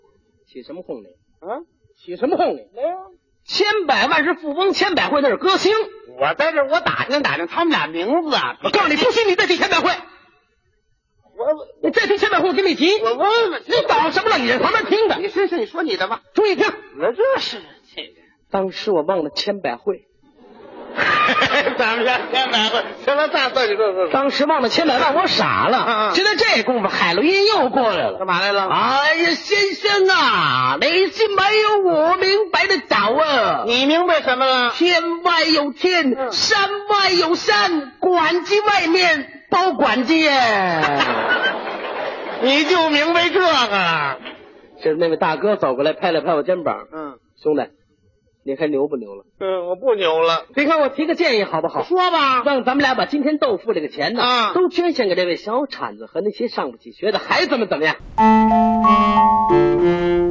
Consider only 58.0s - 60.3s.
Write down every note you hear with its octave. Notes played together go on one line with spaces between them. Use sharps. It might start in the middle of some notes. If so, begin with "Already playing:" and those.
A3 A5
A3 F5
G#3 C#6
A5
D3 F4
F3 F4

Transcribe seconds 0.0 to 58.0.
起什么哄呢？啊？起什么哄你？没有。千百万是富翁，千百惠那是歌星。我在这我打听打听他们俩名字啊。我告诉你，不许你再提千百惠。我你再提千百惠，我跟你急。我问问，你搞什么了？你在旁边听着。你试试，你说你的吧。注意听。我这是这个。当时我忘了千百惠。咱们家千百万，行了，大算你说说。当时忘了千百万，我傻了。就在这功夫，海洛因又过来了。干嘛来了？哎呀，先生啊，你是没有我明白的早啊！你明白什么了？天外有天，山外有山，管机外面包管子。你就明白这个了。这那位大哥走过来，拍了拍我肩膀。嗯，兄弟。你还牛不牛了？嗯，我不牛了。你看我提个建议好不好？说吧，让咱们俩把今天豆腐这个钱呢，啊，都捐献给这位小铲子和那些上不起学的孩子们，怎么样？